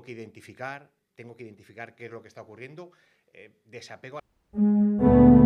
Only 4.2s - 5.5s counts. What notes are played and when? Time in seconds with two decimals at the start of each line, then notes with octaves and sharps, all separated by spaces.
4.55 G#3
5.02 D2 A#2 G#3 A3 B3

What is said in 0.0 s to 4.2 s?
que identificar, tengo que identificar qué es lo que está ocurriendo, eh, desapego